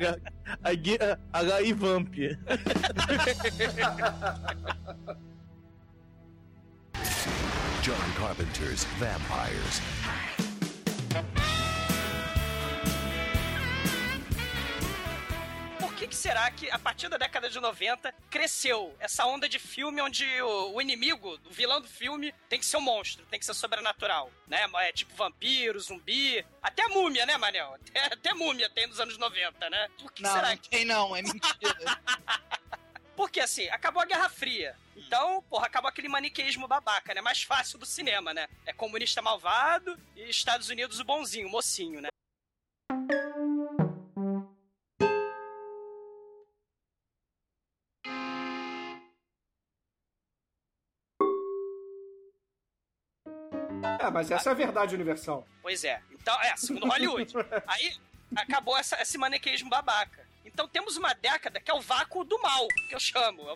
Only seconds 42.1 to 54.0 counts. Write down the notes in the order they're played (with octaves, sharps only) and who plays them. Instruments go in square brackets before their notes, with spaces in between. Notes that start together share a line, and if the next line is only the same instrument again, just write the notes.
[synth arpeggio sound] C4
[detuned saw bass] D4 [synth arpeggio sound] C#5 G#6
[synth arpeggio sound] D#3 F#3
[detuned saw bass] G3
[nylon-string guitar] G#4 C5 A5
[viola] C4 [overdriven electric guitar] F4 G#4
[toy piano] G4
[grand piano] D#4
C#4 D#4 D#5
G2
[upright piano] E5 A5 F#6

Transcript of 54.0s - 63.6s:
É, mas essa é a verdade universal. Pois é. Então, é, segundo Hollywood. Aí acabou essa, esse maniqueísmo babaca. Então temos uma década que é o vácuo do mal, que eu chamo, é o